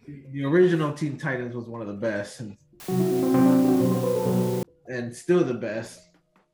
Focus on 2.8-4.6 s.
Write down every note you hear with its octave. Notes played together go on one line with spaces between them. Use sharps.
C3 F#3 F#4
E4
C4
C4
C3 F#3 C4
D4
G4
F#4
B2 F#3 C5
C5
B4
A4
B2 F#3 G4